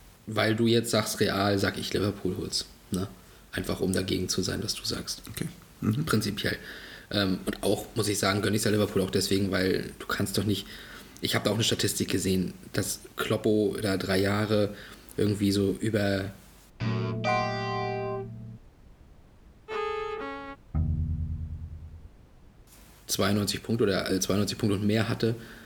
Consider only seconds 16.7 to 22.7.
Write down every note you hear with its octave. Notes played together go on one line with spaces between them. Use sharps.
F#2 A#2 F#3 A3
G4 D#5 F#5 C6
G#4 A4
C#4
F1 D#2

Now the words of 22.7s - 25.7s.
92 Punkte oder äh, 92 Punkte und mehr hatte